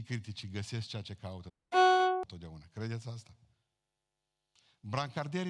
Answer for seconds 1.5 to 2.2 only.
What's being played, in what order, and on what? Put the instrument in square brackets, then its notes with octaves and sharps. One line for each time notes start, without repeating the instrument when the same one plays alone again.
[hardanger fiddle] F#4